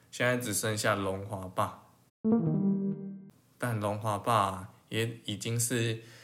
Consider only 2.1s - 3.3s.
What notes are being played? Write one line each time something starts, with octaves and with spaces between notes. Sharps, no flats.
A3
A#3
E3
D#3
G3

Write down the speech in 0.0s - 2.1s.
现在只剩下龙华坝。